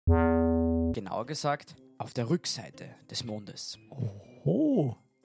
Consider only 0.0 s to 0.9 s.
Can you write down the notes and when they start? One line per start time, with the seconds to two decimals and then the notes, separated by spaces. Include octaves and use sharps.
0.07 E2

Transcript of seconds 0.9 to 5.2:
Genauer gesagt, auf der Rückseite des Mondes. Oh.